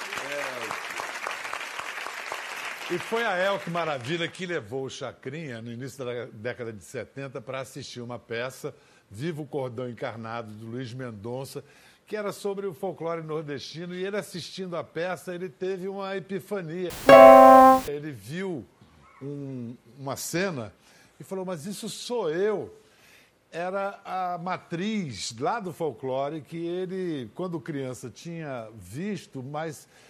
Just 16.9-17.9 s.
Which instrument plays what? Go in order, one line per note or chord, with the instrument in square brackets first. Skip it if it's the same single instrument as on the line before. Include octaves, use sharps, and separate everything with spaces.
[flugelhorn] C4 [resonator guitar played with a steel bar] C#5 E5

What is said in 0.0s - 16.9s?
E foi a Elke Maravilha que levou o Chacrinha, no início da década de 70, para assistir uma peça, Viva o Cordão Encarnado, do Luiz Mendonça, que era sobre o folclore nordestino. E ele assistindo a peça, ele teve uma epifania.